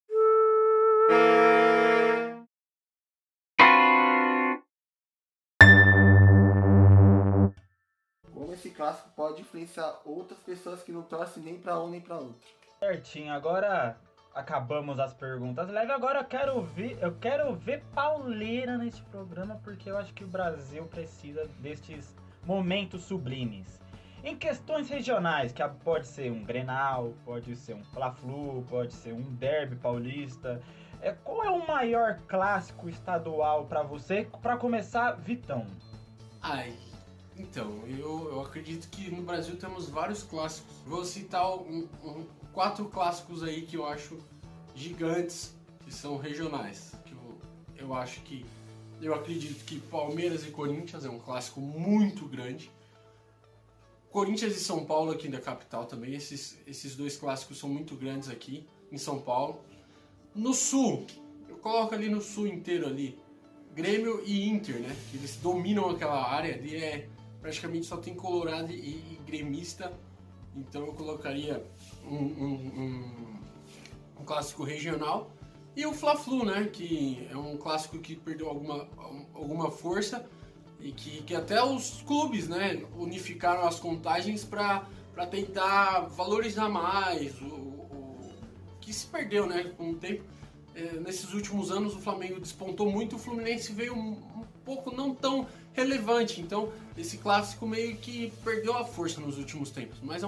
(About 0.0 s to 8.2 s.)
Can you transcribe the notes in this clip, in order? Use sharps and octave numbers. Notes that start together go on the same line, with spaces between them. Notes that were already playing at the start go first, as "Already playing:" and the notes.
A4
E3 A#3
C4 D4 F4 F#4 B4
G2 A6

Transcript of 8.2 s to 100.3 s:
Como esse clássico pode influenciar outras pessoas que não torcem nem para um nem para outro. Certinho, agora acabamos as perguntas leve. Agora eu quero ver, eu quero ver pauleira neste programa porque eu acho que o Brasil precisa destes momentos sublimes. Em questões regionais, que pode ser um Grenal, pode ser um Fla-Flu, pode ser um Derby paulista. É, qual é o maior clássico estadual para você? Para começar, Vitão. Ai, então, eu, eu acredito que no Brasil temos vários clássicos. Vou citar um, um, quatro clássicos aí que eu acho gigantes, que são regionais. Que eu, eu acho que. Eu acredito que Palmeiras e Corinthians é um clássico muito grande. Corinthians e São Paulo aqui da capital também. Esses, esses dois clássicos são muito grandes aqui em São Paulo. No sul, eu coloco ali no sul inteiro ali. Grêmio e Inter, né? Que eles dominam aquela área ali. É, praticamente só tem Colorado e, e gremista. Então eu colocaria um, um, um, clássico regional. E o Fla-Flu, né? Que é um clássico que perdeu alguma, alguma força e que, que até os clubes né, unificaram as contagens para tentar valorizar mais o, o, que se perdeu né, com o tempo. É, nesses últimos anos o Flamengo despontou muito, o Fluminense veio um, um, pouco não tão relevante, então esse clássico meio que perdeu a força nos últimos tempos, mas é